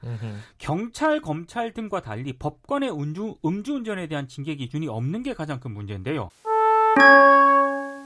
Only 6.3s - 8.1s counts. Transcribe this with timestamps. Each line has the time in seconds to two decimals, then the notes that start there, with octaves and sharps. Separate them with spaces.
6.47 A4
6.96 C#4 C#5 G#6